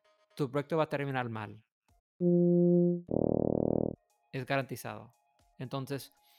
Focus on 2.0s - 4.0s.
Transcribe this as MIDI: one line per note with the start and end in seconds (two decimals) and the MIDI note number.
2.21 2.94 53
3.09 3.87 27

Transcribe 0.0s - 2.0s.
tu proyecto va a terminar mal.